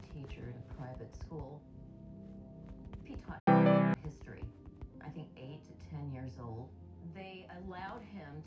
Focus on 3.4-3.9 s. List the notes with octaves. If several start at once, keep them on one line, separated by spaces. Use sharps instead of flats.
C3 E3 G3 G5
D5